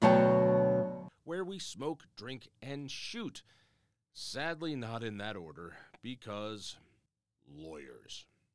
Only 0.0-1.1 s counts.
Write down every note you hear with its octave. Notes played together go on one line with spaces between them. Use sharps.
D2 B2 F#3 C#5 G5 A5